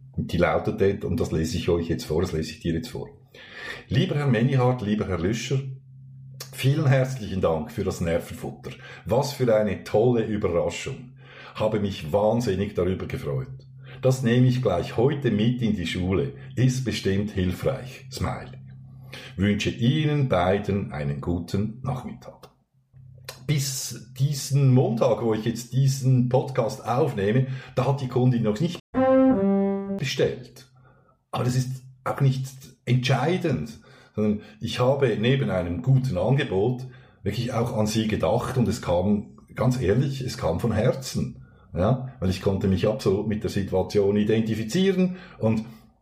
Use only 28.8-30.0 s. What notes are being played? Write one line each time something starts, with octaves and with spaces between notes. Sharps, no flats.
C4
G3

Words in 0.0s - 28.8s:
Die lautete, und das lese ich euch jetzt vor, das lese ich dir jetzt vor. Lieber Herr Menihardt, lieber Herr Lüscher, vielen herzlichen Dank für das Nervenfutter. Was für eine tolle Überraschung. Habe mich wahnsinnig darüber gefreut. Das nehme ich gleich heute mit in die Schule. Ist bestimmt hilfreich. Smile. Wünsche Ihnen beiden einen guten Nachmittag. Bis diesen Montag, wo ich jetzt diesen Podcast aufnehme, da hat die Kundin noch nicht